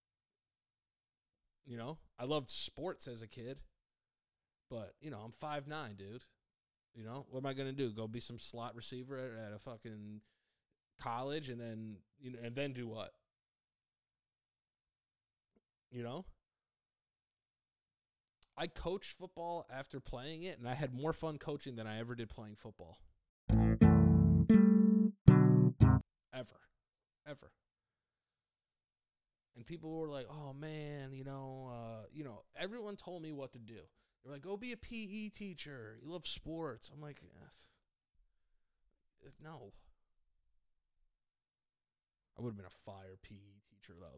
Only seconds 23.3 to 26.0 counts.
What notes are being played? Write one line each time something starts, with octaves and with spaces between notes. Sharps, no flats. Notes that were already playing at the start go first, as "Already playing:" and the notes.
A1 A2
C2 F#2 E3 A3
G3 A3
B2 D3 F#3
D2 G#2 C3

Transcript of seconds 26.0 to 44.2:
ever, ever. And people were like, "Oh man, you know, uh, you know." Everyone told me what to do. They're like, "Go be a PE teacher. You love sports." I'm like, eh, "No." I would have been a fire PE teacher though.